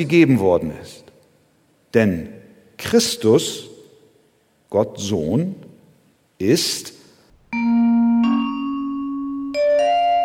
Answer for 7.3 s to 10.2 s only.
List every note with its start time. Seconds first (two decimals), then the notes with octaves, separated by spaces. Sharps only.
7.53 A#3
8.24 C#4
9.54 D5
9.79 F5